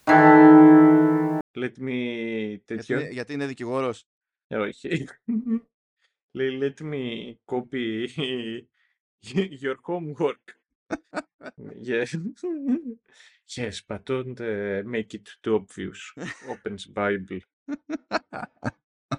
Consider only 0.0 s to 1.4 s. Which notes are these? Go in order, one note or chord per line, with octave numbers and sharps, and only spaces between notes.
D#3 E3 A4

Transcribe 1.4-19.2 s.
Let me... Γιατί, γιατί είναι δικηγόρος. Ε, όχι. Λέει, let me copy your homework. yes. yes, but don't uh, make it too obvious. Opens Bible.